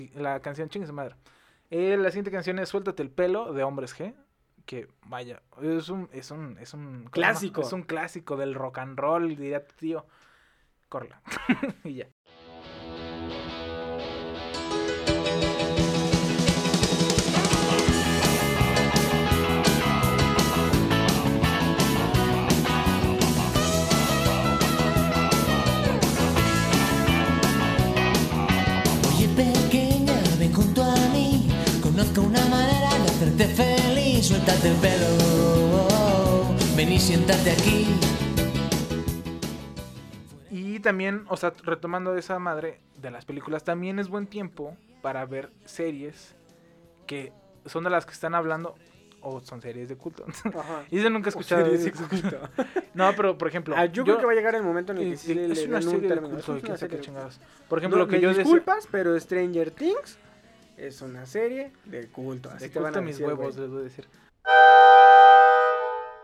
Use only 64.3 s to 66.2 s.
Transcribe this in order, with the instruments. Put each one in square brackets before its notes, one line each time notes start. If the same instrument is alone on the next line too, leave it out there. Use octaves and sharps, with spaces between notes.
[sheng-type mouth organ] A4 B4 D#5 [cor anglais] G5